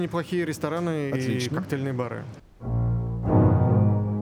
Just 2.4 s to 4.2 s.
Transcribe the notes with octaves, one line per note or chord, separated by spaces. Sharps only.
A#1
G#1 F#2 B2 D#3 F3
G#2